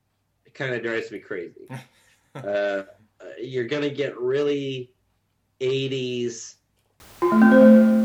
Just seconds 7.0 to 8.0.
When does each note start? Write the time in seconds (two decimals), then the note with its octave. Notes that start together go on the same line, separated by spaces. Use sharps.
7.22 F4
7.32 A3
7.42 C4
7.51 C5
7.61 A3